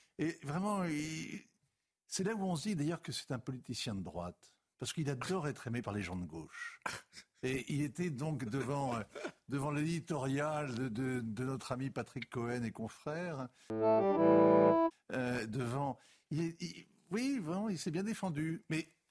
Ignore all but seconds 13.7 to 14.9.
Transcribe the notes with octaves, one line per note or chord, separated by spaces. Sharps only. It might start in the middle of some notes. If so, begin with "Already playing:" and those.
Already playing: A2
A3 A4
G3 G4
D4
A2 E3 G3 E4